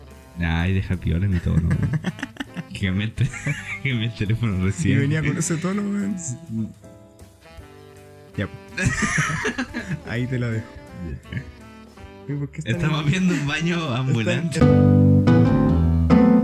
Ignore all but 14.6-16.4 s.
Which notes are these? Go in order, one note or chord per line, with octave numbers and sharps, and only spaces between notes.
G2 D3 B3
A2 C#3 E3 B3
G#1 D2 C4
E2
F#3 A3 B3 C4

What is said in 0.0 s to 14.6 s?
Ay, deja piola mi tono. weón. que cambié el, el teléfono Y recién. venía con ese tono, weón. Ya. Ahí te la dejo. Estamos en- viendo un baño ambulante.